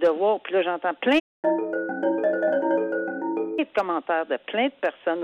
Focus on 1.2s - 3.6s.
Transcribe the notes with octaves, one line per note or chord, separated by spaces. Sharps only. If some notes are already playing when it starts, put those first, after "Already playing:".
E4 D#5
A4
C5
C#4
E4 C#5
A4
D#5
C5
D#5
C#4 C#5
E4
C#5
A4
C5
C#4
E4
A4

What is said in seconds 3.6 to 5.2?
de commentaires de plein de personnes